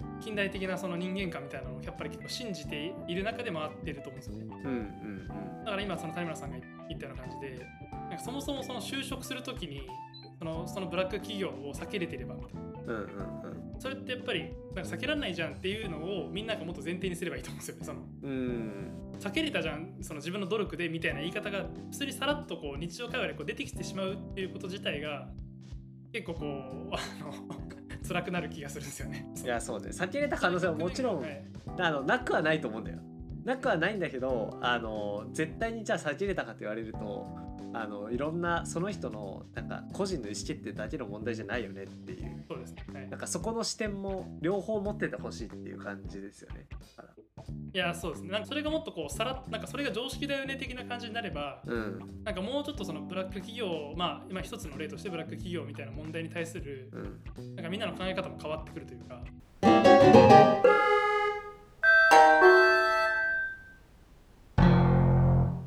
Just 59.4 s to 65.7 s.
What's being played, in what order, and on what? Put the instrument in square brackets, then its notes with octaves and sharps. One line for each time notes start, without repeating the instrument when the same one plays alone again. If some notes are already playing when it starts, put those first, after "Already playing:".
[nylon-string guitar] G3 A#3 E4
C#4 F#4 G4 C#5
D2 D4 F#4
F#2 B2 A#4 C5 G#5
D3 G3 G4 G#4 D#5 G5
[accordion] G#4 [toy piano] B4
[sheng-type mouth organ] E5 [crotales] G6
[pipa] D#3 G5
[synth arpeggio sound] F#4 C6 [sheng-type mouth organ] E5 A5
[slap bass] F1 F3